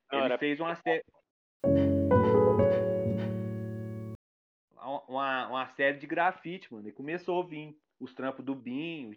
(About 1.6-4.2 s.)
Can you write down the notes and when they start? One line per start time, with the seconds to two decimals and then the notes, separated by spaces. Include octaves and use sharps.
1.64 F#2 C#3 E3 G#3 C#5
2.11 F#3 B4
2.15 A2
2.24 A4
2.34 G#4
2.47 B4
2.58 A2 F#3 C#5
3.05 A2
3.11 F#3